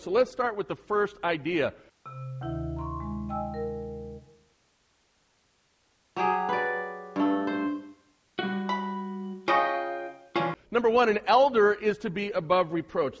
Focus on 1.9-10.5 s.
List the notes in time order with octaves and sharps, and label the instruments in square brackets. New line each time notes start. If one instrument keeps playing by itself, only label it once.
[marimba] C3
D2 D#3 E4 E5
A#5 C6 C#6
G#3
D#5 G5 G#5 E6
A#4
[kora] F#3 G4 G#4
B4 D5
G2 A3
C5
[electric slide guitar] G3 F#4
[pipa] B5
[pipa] C#3 D#5 C#6 [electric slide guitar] F4 G5
[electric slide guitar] E3 F4 [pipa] C#4 D4